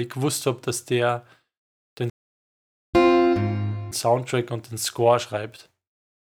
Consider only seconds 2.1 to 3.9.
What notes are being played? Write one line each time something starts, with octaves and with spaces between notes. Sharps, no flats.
C4 F4
G#2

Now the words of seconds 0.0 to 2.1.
ich gewusst habe, dass der den